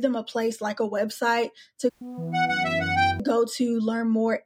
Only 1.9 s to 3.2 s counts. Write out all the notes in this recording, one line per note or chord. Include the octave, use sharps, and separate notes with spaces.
B3
E3
E3 F#5
F#2 F#5
F#2 E5
F#2 F#5
E3 G5